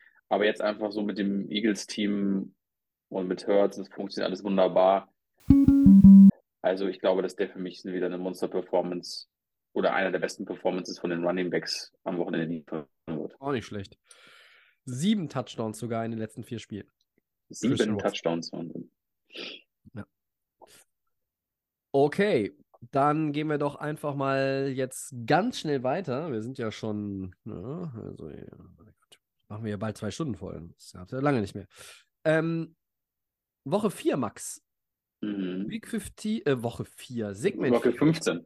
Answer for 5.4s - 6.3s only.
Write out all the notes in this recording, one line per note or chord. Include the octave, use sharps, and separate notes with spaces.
C#4
C#4
G3
G3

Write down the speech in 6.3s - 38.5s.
Also ich glaube, dass der für mich wieder eine Monster-Performance oder einer der besten Performances von den Running Backs am Wochenende liefern wird. Auch nicht schlecht. Sieben Touchdowns sogar in den letzten vier Spielen. Sieben Christian Watson. Touchdowns. Wahnsinn. Okay, dann gehen wir doch einfach mal jetzt ganz schnell weiter. Wir sind ja schon, ja, also ja, machen wir ja bald zwei Stunden voll. Das es ja lange nicht mehr. Ähm, Woche 4, Max. Mhm. Week 15, äh, Woche 4, Segment Woche 4. 15.